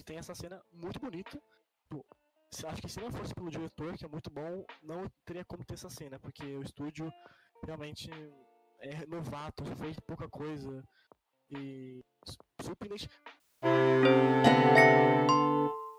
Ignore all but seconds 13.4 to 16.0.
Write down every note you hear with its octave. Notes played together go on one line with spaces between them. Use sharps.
C3 E4
C#4 A4 C5
D3 B3 F5 F#5
E5 A#6 C#7
C6